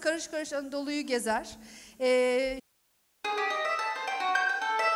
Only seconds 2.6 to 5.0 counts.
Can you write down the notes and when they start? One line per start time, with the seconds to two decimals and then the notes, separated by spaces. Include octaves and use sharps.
3.25 G#4
3.38 G4
3.50 D#5
3.65 E5
3.79 A5
3.96 C5
4.07 G5
4.20 F#4
4.35 G6
4.49 G5
4.62 A4
4.79 E5